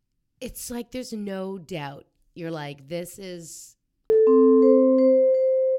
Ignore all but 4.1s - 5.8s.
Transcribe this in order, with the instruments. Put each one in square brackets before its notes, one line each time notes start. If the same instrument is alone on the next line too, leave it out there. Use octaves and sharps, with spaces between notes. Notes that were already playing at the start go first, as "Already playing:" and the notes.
Already playing: [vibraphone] A4
C4
C5
C5
C5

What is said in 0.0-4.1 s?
it's like there's no doubt. You're like this is